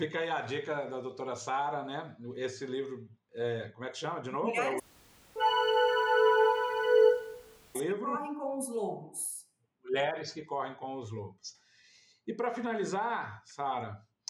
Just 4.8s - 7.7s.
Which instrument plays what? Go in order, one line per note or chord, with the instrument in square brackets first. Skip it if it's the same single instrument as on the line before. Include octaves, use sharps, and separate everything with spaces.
[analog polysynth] A4 B4 F#6